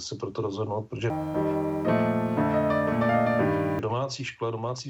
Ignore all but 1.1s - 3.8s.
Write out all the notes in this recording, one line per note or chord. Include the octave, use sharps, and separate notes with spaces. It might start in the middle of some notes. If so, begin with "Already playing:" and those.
Already playing: F2 D#3 G5
F2 D#3 G3
A#2 F3 A3 D#5
F2 D3 A3
D#5
D5
A#2 A3
D5
F5
D#5
D5
G2 D#3 G3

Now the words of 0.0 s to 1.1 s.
se proto rozhodnout, protože